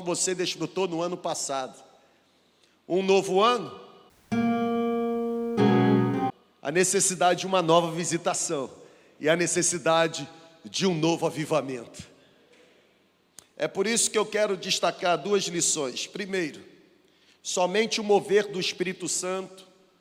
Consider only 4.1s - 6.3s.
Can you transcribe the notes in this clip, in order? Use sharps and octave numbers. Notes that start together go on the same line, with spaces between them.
A#3
B2 F#3 G#3 C#4 F#4 G#4
C4 G4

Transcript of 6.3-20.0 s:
a necessidade de uma nova visitação e a necessidade de um novo avivamento. É por isso que eu quero destacar duas lições. Primeiro, somente o mover do Espírito Santo